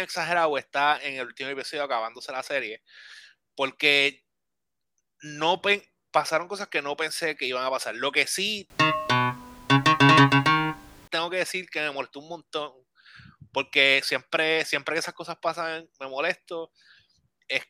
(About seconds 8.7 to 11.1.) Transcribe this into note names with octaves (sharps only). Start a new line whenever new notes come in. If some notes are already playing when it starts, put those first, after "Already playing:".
D#3
B2
C#3
D#3
C#3
D#3
C#3
C#3
D#3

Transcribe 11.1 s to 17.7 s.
tengo que decir que me molestó un montón, porque siempre, siempre que esas cosas pasan me molesto, es